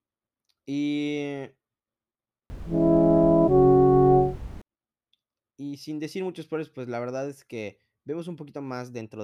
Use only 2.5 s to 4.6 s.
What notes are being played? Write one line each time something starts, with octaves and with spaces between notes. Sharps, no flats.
E3 G#3 C#4 E4
C#3 F#3 C#4 F#4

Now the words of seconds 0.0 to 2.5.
Y